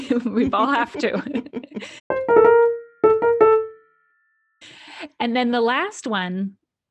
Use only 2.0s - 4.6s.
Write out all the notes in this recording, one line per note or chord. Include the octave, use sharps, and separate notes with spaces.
C5
A#4
A4
A#4
A4
A#4
A4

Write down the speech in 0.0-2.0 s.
We all have to.